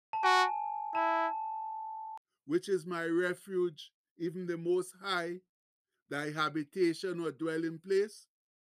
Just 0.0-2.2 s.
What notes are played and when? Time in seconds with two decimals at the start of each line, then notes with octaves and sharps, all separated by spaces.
0.13 A5
0.23 F#4 G#5
0.95 E4 A5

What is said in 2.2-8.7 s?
which is my refuge, even the Most High, thy habitation or dwelling place.